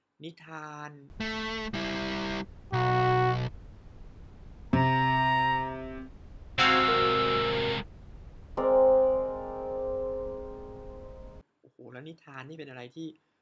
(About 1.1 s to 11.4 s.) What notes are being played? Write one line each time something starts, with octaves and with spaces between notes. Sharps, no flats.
A3
G3 E4
B1 F#4
C3 A#5
C3 G#3 C4 F#4 F5 E6 G#6
A#4
G#3 C4 A#4 D5